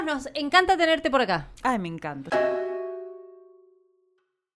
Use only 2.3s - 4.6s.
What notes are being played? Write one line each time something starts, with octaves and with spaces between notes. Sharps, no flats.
F#4 G4 D#5 E5 G#5